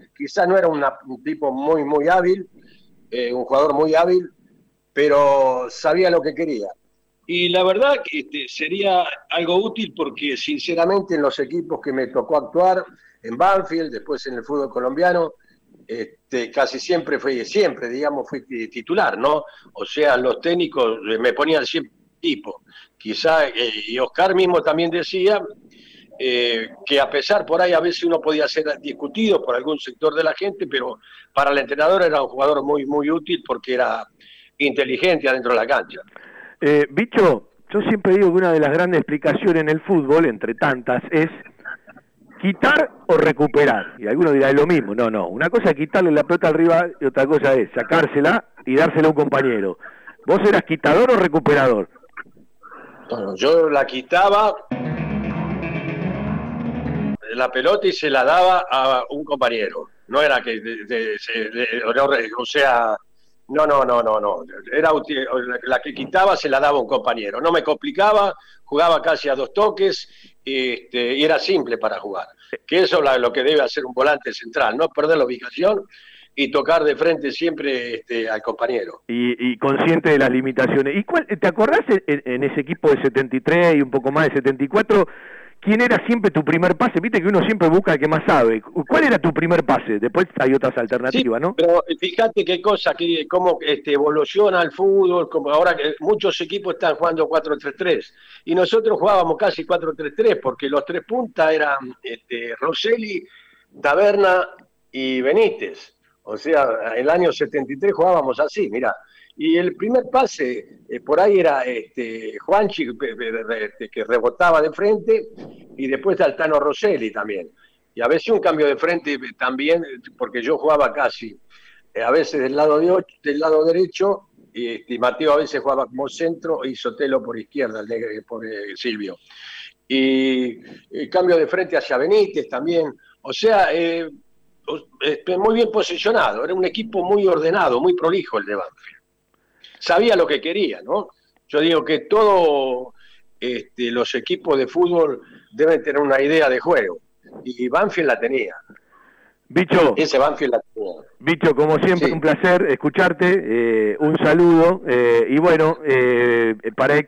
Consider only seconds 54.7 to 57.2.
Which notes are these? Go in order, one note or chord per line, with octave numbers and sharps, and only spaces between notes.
C#3 B3
D#3
C#2
E3
C#2 G#3
E3
C#2
E3
C#3 F#3
E3
C#3
D#3
C#3 E3
F#3
C#2
G#3
D#2
D#2
B3
C#3 A#3
B3
C#3 E3
G#3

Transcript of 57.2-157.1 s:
la pelota y se la daba a un compañero. No era que, de- de- o sea, no, no, no, no, no. Era la que quitaba se la daba un compañero. No me complicaba, jugaba casi a dos toques este, y era simple para jugar. Que eso es lo que debe hacer un volante central, no perder la ubicación y tocar de frente siempre este, al compañero. Y, y consciente de las limitaciones. ¿Y cuál, te acordás en, en ese equipo de 73 y un poco más de 74? ¿Quién era siempre tu primer pase? Viste que uno siempre busca al que más sabe. ¿Cuál era tu primer pase? Después hay otras alternativas, ¿no? Pero fíjate qué cosa, que, cómo este, evoluciona el fútbol, como ahora que muchos equipos están jugando 4-3-3 y nosotros jugábamos casi 4-3-3 porque los tres puntas eran este, Rosselli, Taberna y Benítez. O sea, el año 73 jugábamos así, mira. Y el primer pase, eh, por ahí era este, Juanchi este, que rebotaba de frente y después Altano Rosselli también. Y a veces un cambio de frente también, porque yo jugaba casi, eh, a veces del lado, de del lado derecho, y, este, Mateo a veces jugaba como centro y Sotelo por izquierda, el negro, por eh, Silvio. Y, y, cambio de frente hacia Benítez también. O sea, muy bien posicionado, era un equipo muy ordenado, muy prolijo el de Banfield. Sabía lo que quería, ¿no? Yo digo que todos este, los equipos de fútbol deben tener una idea de juego, y Banfield la tenía. Bicho, ese Banfield la tenía. Bicho, como siempre, un placer escucharte, eh, un saludo, eh, y bueno, eh, para el